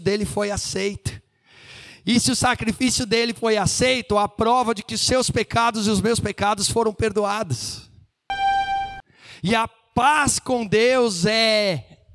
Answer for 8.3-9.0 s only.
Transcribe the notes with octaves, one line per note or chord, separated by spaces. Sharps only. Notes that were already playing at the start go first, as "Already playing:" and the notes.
Already playing: G5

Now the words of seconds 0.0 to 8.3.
dele foi aceito. E se o sacrifício dele foi aceito, a prova de que seus pecados e os meus pecados foram perdoados.